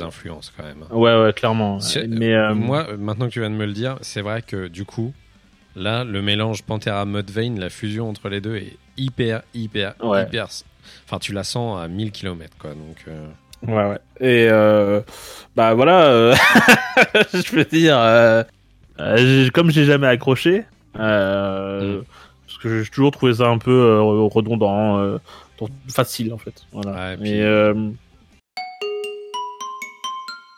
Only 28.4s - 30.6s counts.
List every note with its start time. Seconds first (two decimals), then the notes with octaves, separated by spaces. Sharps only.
28.57 F#5
28.82 G#4
29.04 F7
29.34 B5
29.61 C6
29.82 C#7
30.04 C6
30.28 F6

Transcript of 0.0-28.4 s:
influences, quand même. Ouais, ouais, clairement. Mais euh, Moi, euh, maintenant que tu viens de me le dire, c'est vrai que du coup, là, le mélange Pantera Mudvayne, la fusion entre les deux est hyper, hyper, Ouais. hyper. Enfin, tu la sens à 1000 km, quoi. Donc, euh, Ouais, ouais. Et euh, bah voilà, euh, je veux dire, euh, euh, comme j'ai jamais accroché, euh, Mm. parce que j'ai toujours trouvé ça un peu euh, redondant, euh, facile en fait. Voilà. Ouais, et puis, Et euh,